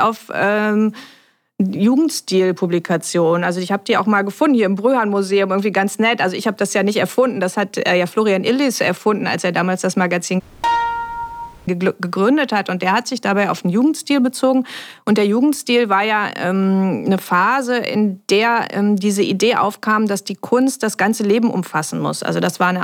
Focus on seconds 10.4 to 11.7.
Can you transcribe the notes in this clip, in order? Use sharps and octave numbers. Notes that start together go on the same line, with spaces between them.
A#4